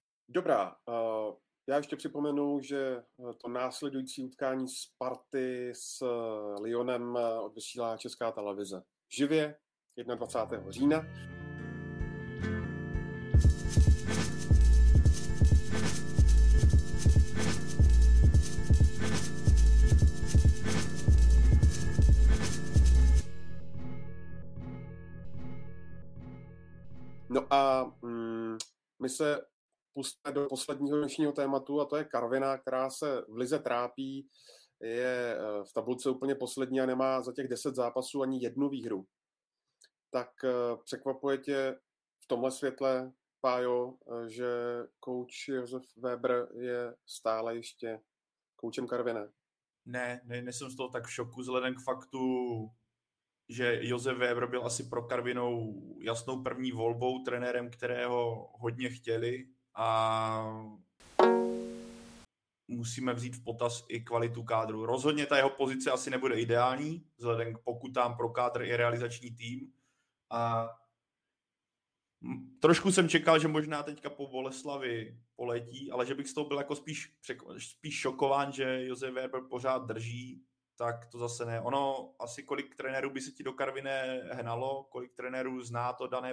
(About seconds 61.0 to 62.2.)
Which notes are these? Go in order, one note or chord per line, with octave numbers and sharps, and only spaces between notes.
F#3 A#3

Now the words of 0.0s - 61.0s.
Dobrá, já ještě připomenu, že to následující utkání Sparty s Lyonem odvysílá Česká televize živě 21. října. No a mm, my se pustíme do posledního dnešního tématu a to je Karvina, která se v Lize trápí, je eh, v tabulce úplně poslední a nemá za těch deset zápasů ani jednu výhru. Tak eh, překvapuje tě v tomhle světle, Pájo, eh, že kouč Josef Weber je stále ještě koučem Karviné? Ne, ne, nejsem z toho tak v šoku vzhledem k faktu, že Josef Weber byl asi pro Karvinou jasnou první volbou, trenérem, kterého hodně chtěli a